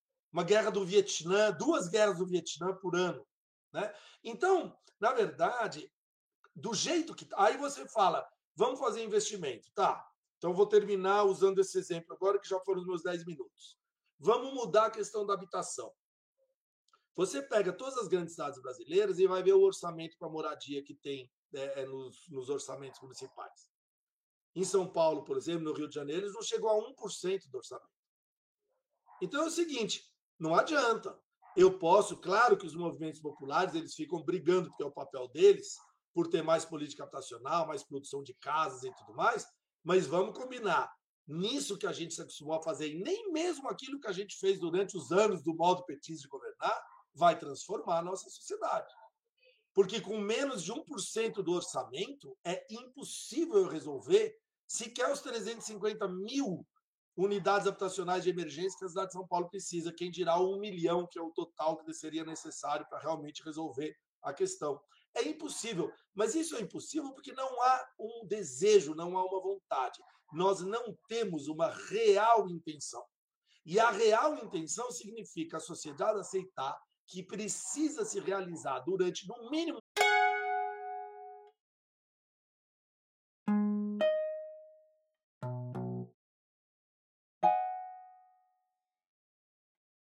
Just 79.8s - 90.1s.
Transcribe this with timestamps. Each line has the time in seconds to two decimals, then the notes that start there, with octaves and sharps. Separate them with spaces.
79.97 G#4 F#5
83.48 G#3
84.01 D#5
85.43 B2
85.75 B1
87.43 D#5 F#5 G#5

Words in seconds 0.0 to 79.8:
Uma guerra do Vietnã, duas guerras do Vietnã por ano. Né? Então, na verdade, do jeito que. Aí você fala, vamos fazer investimento. Tá. Então, vou terminar usando esse exemplo agora, que já foram os meus 10 minutos. Vamos mudar a questão da habitação. Você pega todas as grandes cidades brasileiras e vai ver o orçamento para moradia que tem é, nos, nos, orçamentos municipais. Em São Paulo, por exemplo, no Rio de Janeiro, eles não chegou a 1% do orçamento. Então é o seguinte, não adianta. Eu posso, claro que os movimentos populares eles ficam brigando, porque é o papel deles, por ter mais política habitacional, mais produção de casas e tudo mais, mas vamos combinar. Nisso que a gente se acostumou a fazer, e nem mesmo aquilo que a gente fez durante os anos do modo petista de governar, vai transformar a nossa sociedade. Porque com menos de 1% do orçamento é impossível resolver sequer os 350 mil unidades habitacionais de emergência que a cidade de São Paulo precisa, quem dirá um milhão, que é o total que seria necessário para realmente resolver a questão. É impossível, mas isso é impossível porque não há um desejo, não há uma vontade. Nós não temos uma real intenção. E a real intenção significa a sociedade aceitar que precisa se realizar durante, no mínimo,